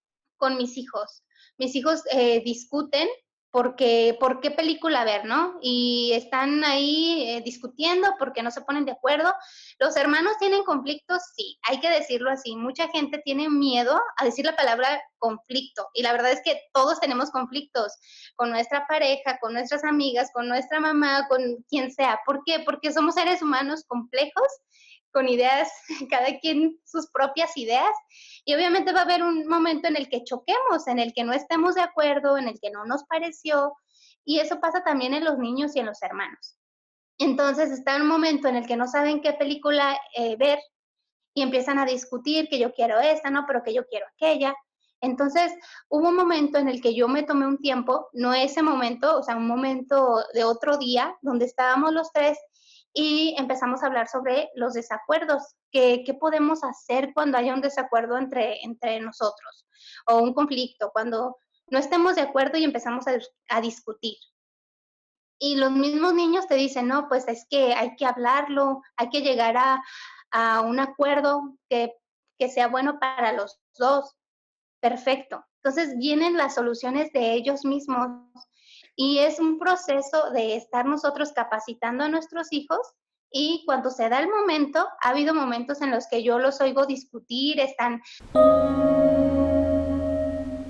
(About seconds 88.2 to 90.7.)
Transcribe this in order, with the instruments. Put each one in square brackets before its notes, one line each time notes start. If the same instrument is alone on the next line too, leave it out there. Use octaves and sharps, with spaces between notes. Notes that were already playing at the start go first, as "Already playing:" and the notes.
[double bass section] E2 C#4 [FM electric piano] C4 D#5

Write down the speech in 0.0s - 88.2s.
con mis hijos mis hijos eh, discuten porque, por qué película ver, ¿no? Y están ahí eh, discutiendo porque no se ponen de acuerdo. Los hermanos tienen conflictos, sí, hay que decirlo así. Mucha gente tiene miedo a decir la palabra conflicto y la verdad es que todos tenemos conflictos con nuestra pareja, con nuestras amigas, con nuestra mamá, con quien sea. ¿Por qué? Porque somos seres humanos complejos con ideas, cada quien sus propias ideas. Y obviamente va a haber un momento en el que choquemos, en el que no estemos de acuerdo, en el que no nos pareció. Y eso pasa también en los niños y en los hermanos. Entonces está un momento en el que no saben qué película eh, ver y empiezan a discutir que yo quiero esta, no, pero que yo quiero aquella. Entonces hubo un momento en el que yo me tomé un tiempo, no ese momento, o sea, un momento de otro día, donde estábamos los tres y empezamos a hablar sobre los desacuerdos, qué, podemos hacer cuando haya un desacuerdo entre, entre nosotros o un conflicto, cuando no estemos de acuerdo y empezamos a, discutir. Y los mismos niños te dicen, no, pues es que hay que hablarlo, hay que llegar a, a un acuerdo que, que sea bueno para los dos. Perfecto. Entonces vienen las soluciones de ellos mismos y es un proceso de estar nosotros capacitando a nuestros hijos y cuando se da el momento, ha habido momentos en los que yo los oigo discutir, están